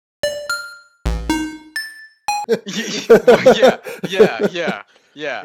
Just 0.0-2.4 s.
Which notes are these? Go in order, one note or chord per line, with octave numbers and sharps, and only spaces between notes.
D5
F6
A1
D#4
A6
G#5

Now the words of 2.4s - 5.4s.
yeah, yeah, yeah, yeah.